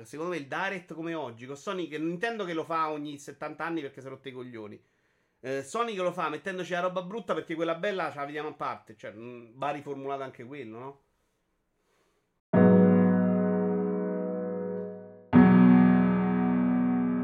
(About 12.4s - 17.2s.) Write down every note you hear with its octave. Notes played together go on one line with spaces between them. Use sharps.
G#2 F#3 B3
E2 B2 F#3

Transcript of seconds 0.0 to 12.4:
Secondo me il Direct come oggi, con Sony che Nintendo che lo fa ogni 70 anni perché si è rotte i coglioni. Eh, Sony che lo fa mettendoci la roba brutta perché quella bella ce la vediamo a parte. Cioè, mh, va riformulato anche quello, no?